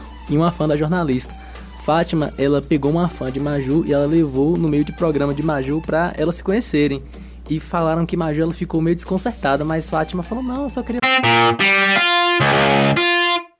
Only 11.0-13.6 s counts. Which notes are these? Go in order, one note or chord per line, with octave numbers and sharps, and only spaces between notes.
C4
A#2
G3
F4
C#2
C#2
F4